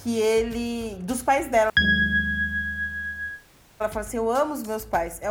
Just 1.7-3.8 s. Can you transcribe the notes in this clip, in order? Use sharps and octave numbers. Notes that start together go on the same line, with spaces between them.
D#2 F#3 G#3 G#6